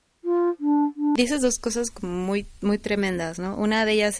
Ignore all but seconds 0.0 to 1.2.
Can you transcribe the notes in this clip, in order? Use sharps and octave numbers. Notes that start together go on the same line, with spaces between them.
F4
D4
D4